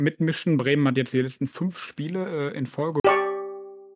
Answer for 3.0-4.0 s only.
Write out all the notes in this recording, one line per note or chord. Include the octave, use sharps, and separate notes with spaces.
G4 D5 C#6